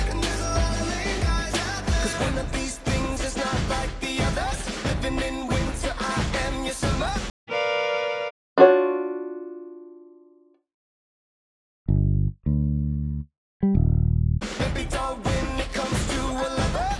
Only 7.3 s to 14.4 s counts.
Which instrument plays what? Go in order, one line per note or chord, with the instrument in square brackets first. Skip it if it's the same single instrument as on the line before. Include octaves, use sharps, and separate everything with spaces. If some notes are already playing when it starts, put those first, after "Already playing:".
[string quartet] A#4 B4 D5 F5
[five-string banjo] D4 F4 F#4 C#5
[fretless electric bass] G1
D2
G3
D#1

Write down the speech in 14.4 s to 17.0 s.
Maybe when it comes to a lover.